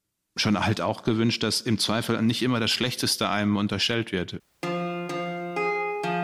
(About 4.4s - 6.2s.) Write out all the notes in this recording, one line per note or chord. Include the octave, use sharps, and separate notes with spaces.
F3
F3
G#4
F3